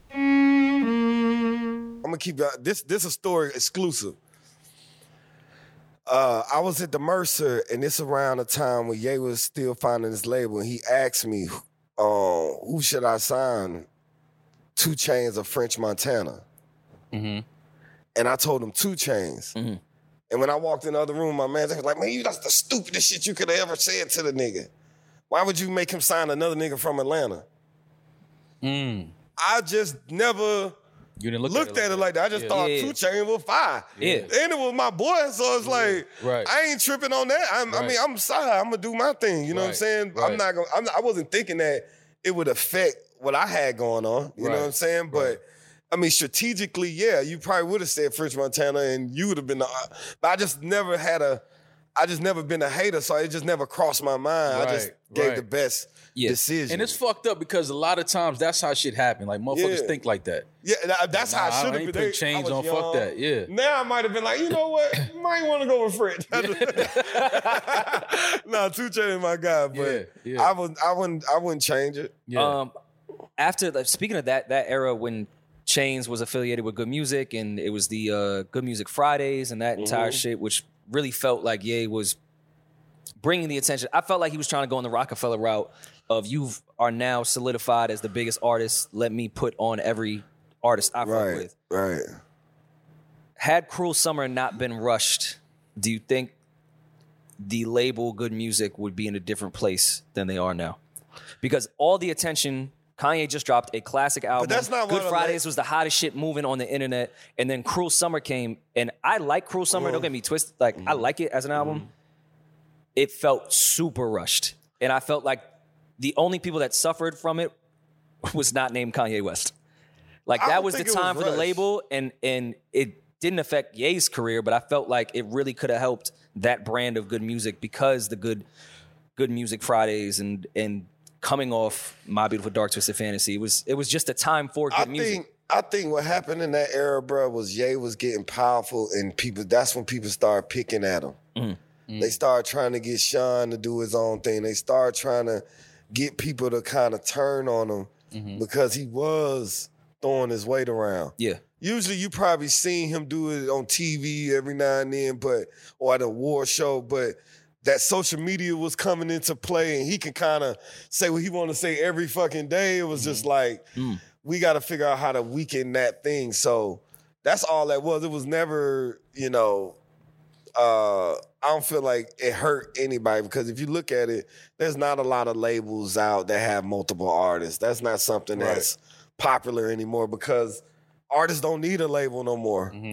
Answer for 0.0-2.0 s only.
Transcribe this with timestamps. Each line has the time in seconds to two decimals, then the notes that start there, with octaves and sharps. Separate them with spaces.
0.14 C#4
0.86 A#3